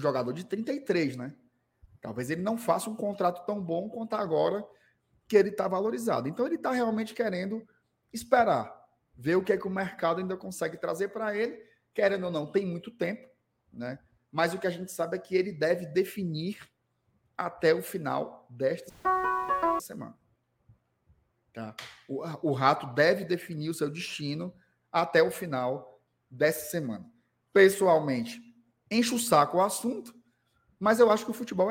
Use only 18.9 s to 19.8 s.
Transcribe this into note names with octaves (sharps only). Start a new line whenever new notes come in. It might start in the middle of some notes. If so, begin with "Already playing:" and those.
F#4
B4
C#5
E4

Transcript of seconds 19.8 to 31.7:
semana. Tá? O, o Rato deve definir o seu destino até o final dessa semana. Pessoalmente, enche o saco o assunto, mas eu acho que o futebol